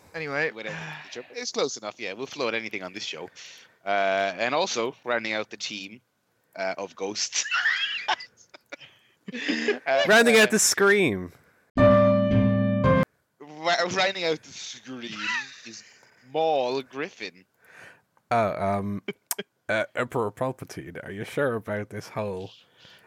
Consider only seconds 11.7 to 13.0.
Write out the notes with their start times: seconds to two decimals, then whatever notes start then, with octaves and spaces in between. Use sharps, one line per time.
11.77 A2 G3 C4 D5
12.31 A2 G3 C4
12.84 C3 E3 G3 C4 C5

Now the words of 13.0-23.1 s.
Rounding out the screen is Maul Griffin. Oh, um, uh, Emperor Palpatine, are you sure about this whole